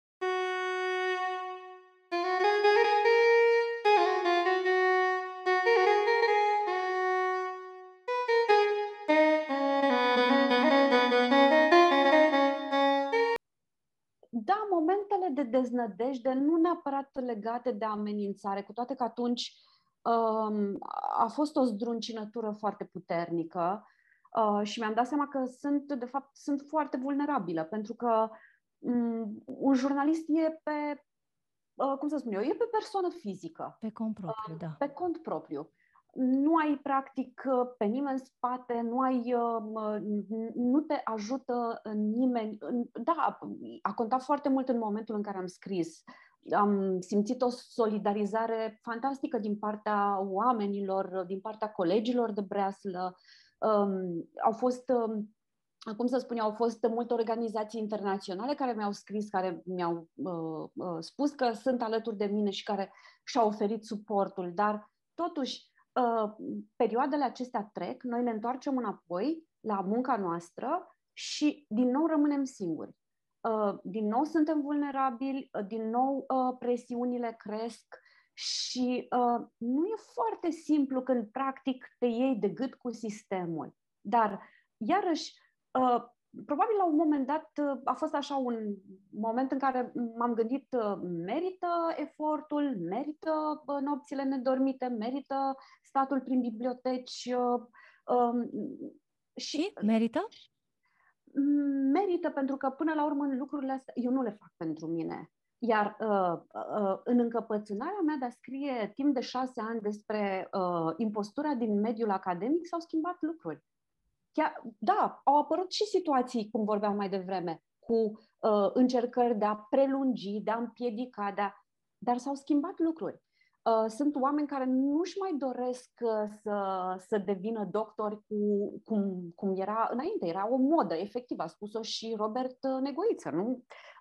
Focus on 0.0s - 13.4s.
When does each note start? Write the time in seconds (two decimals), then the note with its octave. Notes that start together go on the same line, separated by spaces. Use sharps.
0.22 F#4
2.12 F4
2.24 F#4
2.39 F#4
2.43 G#4
2.64 G#4
2.76 A#4
2.84 G#4
3.05 A#4
3.85 G#4
3.97 F4
4.05 F#4
4.25 F4
4.45 F#4
4.65 F#4
5.46 F#4
5.66 A#4
5.77 F#4
5.86 G#4
6.07 A#4
6.22 A#4
6.27 G#4
6.67 F#4
8.08 B4
8.28 A#4
8.49 G#4
9.09 D#4
9.49 C#4
9.82 C#4
9.90 B3
10.17 B3
10.30 C#4
10.50 B3
10.64 D#4
10.70 C#4
10.91 B3
11.11 B3
11.31 C#4
11.51 D#4
11.72 F4
11.91 C#4
12.04 C#4
12.12 D#4
12.32 C#4
12.72 C#4
13.13 A#4